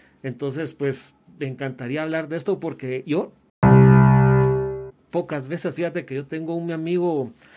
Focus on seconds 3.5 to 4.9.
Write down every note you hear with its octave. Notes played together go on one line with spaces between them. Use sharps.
C2